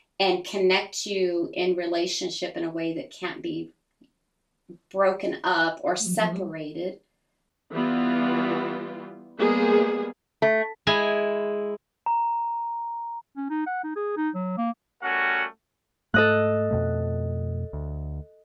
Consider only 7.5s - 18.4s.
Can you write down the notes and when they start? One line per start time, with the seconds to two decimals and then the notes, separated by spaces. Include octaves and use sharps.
7.72 E3 G3 B3 F4
9.39 G3 G#3 A#3 B3 G#4
10.42 A3
10.87 G#3 E4 G#5
12.06 A#5
13.36 C#4
13.50 D#4
13.66 F#5
13.84 D#4
13.96 G#4
14.17 D#4
14.34 F#3
14.57 A#3
15.03 G3 A3 C#4 F#4 A#4 F#5
16.14 G#2 A3 A4 D#5 F#6
16.71 F2 B2 A3
17.73 D2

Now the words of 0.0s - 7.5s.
and connect you in relationship in a way that can't be broken up or Mhm. separated.